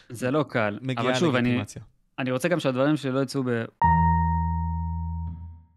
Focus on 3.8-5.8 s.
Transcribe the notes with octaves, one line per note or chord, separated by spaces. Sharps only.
E2 A#5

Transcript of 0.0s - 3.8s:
זה לא קל. אבל שוב, אני, אני רוצה גם שהדברים שלי לא יצאו